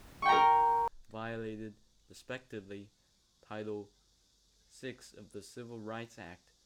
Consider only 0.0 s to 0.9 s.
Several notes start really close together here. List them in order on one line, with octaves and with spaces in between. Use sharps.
C#6 G5 A#5 A#4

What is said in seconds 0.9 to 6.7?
violated, respectively, Title VI of the Civil Rights Act